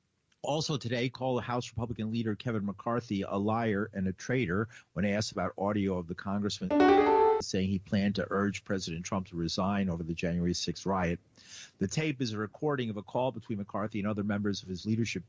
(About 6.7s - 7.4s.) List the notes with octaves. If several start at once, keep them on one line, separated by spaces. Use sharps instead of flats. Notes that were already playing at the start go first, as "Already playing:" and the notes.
D4
F#4
G4
G#4
A4